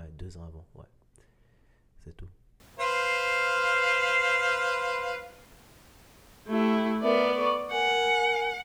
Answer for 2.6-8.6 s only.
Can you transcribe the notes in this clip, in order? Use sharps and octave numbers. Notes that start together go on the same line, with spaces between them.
B4 C5 F5
A3 E4 G4
B3 A#4 D5 E5
A4 C#6 D6
A#4 F#5 G#5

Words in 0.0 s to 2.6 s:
ouais, 2 ans avant. Ouais. C'est tout.